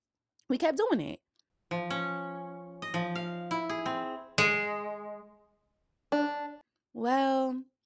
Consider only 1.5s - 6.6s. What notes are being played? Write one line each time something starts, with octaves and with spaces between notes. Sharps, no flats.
F3
C#4
D#5
F3
F5
E4
G#4
C4
G#3
D4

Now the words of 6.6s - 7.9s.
Well,